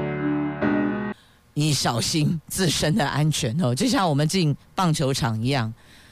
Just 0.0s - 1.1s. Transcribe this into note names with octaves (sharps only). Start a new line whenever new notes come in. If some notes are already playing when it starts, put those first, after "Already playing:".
Already playing: D2 D3 F#3
D4
C#2 B2 G#3 D4